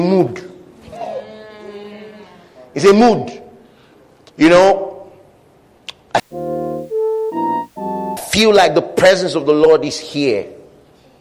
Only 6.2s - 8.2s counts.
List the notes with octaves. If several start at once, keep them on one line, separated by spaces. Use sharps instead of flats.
D#2 F4 C5
A4
A#1 B2 E4 A#5
F2 G3 F#4 D#5 A5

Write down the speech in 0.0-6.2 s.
mood. It's a mood. You know, I